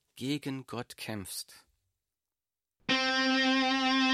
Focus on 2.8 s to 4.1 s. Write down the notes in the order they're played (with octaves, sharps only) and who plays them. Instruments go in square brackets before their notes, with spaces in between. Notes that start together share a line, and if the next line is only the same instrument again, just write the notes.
[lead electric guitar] C4